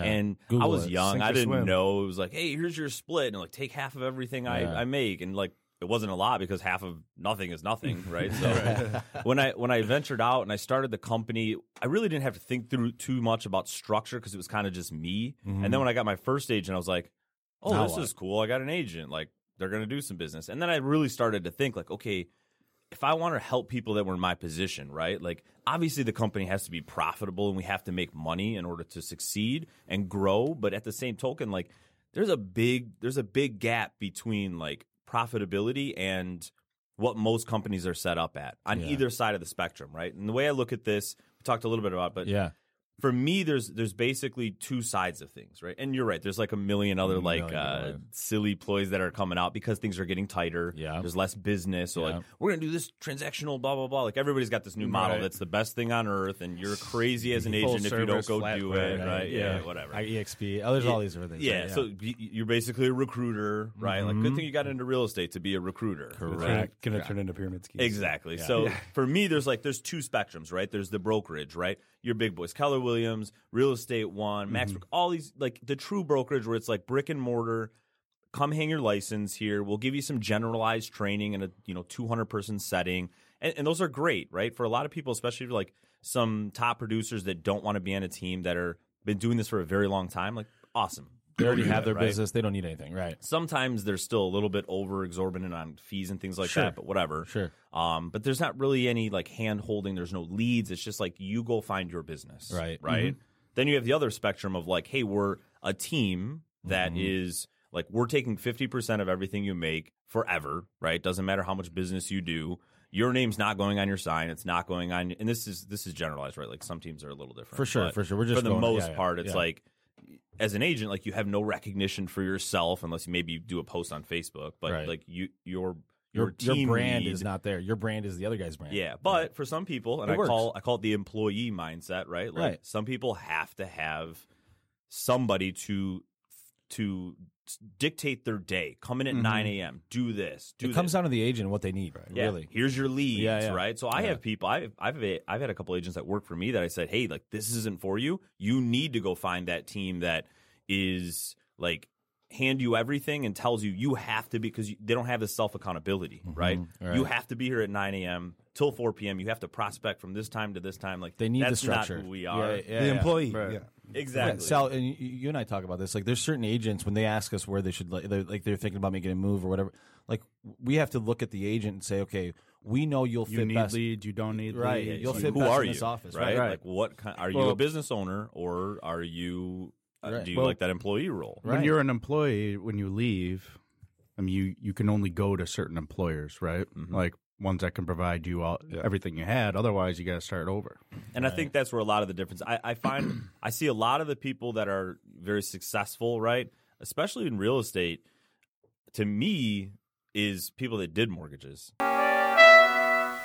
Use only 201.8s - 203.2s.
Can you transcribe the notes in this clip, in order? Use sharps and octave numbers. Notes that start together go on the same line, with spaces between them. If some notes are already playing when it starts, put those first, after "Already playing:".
Already playing: A#3 C#4 G4
D5
B3 F#4 E5
E5